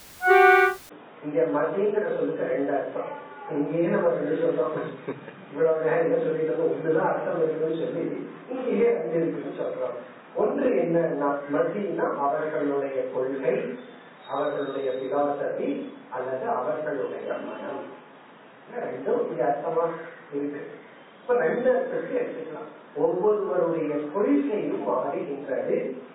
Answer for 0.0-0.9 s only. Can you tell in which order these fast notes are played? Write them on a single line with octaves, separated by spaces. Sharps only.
F#5 F#4 G4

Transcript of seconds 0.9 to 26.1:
இங்க மதிங்கிற சொல்லுக்கு ரெண்டு அர்த்தம். இங்கே நம்ம ரெண்டு சொல்றோம். இவ்வளவு நேரம் என்ன சொல்லிட்டு ஒன்றுதான் அர்த்தம் இருக்குன்னு சொல்லி. இங்கேயே ரெண்டு இருக்குன்னு சொல்றோம். ஒன்று என்னன்னா மதினா அவர்களுடைய கொள்கை அவர்களுடைய விகாசதி அல்லது அவர்களுடைய மனம். ரெண்டும் இங்க அர்த்தமா இருக்கு. இப்ப ரெண்டு அர்த்தத்தை எடுத்துக்கலாம். ஒவ்வொருவருடைய கொள்கையும் மாறுகின்றது.